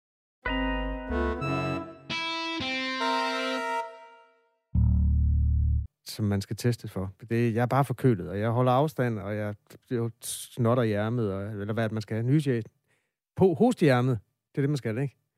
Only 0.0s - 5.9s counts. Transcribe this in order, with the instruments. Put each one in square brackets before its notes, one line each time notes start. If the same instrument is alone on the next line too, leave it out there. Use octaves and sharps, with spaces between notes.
[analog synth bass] G1 [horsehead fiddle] C4 [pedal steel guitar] B4 D#5 A#5
[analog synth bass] C#2 [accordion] A3 [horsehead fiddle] B3 F4
[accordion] F#2 E6 [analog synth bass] C#3 [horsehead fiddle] C#4 E4
[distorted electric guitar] E4
C4
[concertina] A#4 E5 A#5
[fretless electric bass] D1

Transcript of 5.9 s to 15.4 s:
som man skal teste for. Det, jeg er bare forkølet, og jeg holder afstand, og jeg jo, snotter i ærmet, og, eller hvad man skal have. Nyse på host i ærmet. Det er det, man skal, ikke?